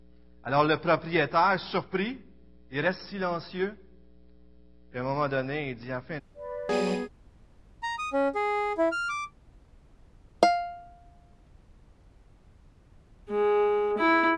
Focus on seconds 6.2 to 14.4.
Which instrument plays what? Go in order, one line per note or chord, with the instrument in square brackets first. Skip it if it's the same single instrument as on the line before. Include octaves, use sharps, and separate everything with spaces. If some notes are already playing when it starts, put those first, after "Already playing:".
[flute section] B4 D5
[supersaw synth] F#3 G3 D#7 [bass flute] B3 [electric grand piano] G#4
[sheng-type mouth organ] A#5
D#6
C#4
G#4
E4
F6
D6
[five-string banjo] F5
[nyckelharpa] G#3
E4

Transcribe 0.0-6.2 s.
Alors le propriétaire, surpris, il reste silencieux. Puis à un moment donné, il dit, en fin